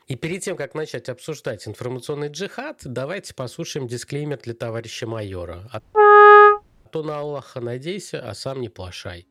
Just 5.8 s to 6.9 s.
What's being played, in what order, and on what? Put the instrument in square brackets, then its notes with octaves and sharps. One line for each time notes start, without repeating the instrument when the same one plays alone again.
[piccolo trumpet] G#4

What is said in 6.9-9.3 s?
то на Аллаха надейся, а сам не плашай.